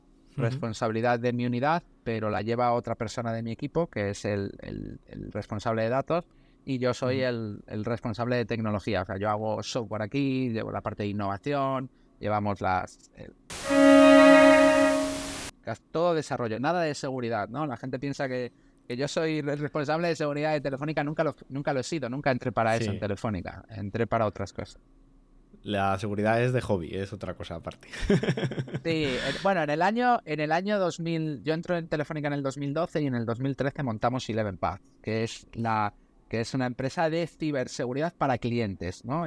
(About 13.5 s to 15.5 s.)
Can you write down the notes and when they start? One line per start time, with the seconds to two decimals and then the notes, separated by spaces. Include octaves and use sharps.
13.67 C#4 D#4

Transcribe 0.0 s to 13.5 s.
responsabilidad de mi unidad, pero la lleva otra persona de mi equipo, que es el, responsable de datos. Y yo soy el, responsable de tecnología. O sea, yo hago software aquí, llevo la parte de innovación, llevamos las,